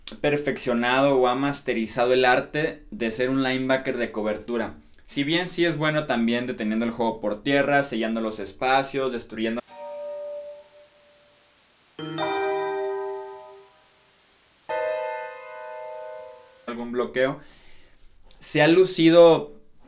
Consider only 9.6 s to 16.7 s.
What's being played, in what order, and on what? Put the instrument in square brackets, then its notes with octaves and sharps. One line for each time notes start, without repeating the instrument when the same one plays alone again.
[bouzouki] G3 B3 D4 A#4
[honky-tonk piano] D#3 [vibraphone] E4
[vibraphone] G4 A5 [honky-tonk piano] D#5 G5 B5
[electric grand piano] B4 C5 D#5 A5